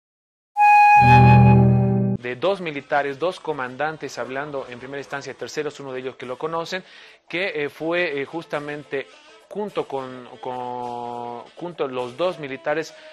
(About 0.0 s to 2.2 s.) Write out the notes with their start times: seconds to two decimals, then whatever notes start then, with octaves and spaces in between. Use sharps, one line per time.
0.57 G#5
0.97 E2 B2 G3